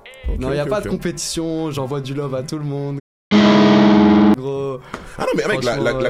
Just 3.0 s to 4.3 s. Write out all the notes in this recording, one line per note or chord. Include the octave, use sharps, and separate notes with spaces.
G#3 D#4 E4